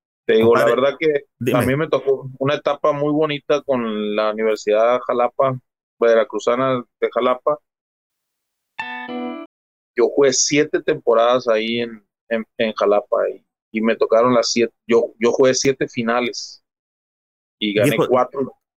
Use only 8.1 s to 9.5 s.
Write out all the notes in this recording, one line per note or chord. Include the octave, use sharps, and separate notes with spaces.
B3 A5
B3 D4 E4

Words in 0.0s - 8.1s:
Te digo, la verdad que a mí me tocó una etapa muy bonita con la Universidad Jalapa, Veracruzana de Jalapa